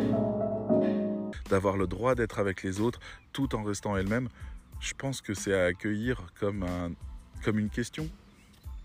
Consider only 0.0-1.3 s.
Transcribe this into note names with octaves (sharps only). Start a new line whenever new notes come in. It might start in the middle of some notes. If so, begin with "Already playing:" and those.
Already playing: B1 A2 G#3 C#4
E5
E5
G#2 F#3 C#4 D#5